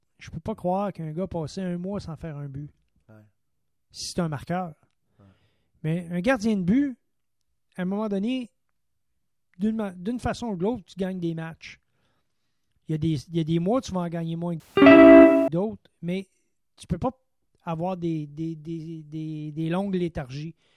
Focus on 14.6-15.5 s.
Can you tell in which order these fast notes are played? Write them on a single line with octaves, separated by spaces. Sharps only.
G4 C#4 E5 E4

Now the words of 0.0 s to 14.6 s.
je peux pas croire qu'un gars passé un mois sans faire un but. Ouais. Si c'est un marqueur. Mais un gardien de but, à un moment donné, d'une façon ou de l'autre, tu gagnes des matchs. Il y, a des, il y a des mois, tu vas en gagner moins que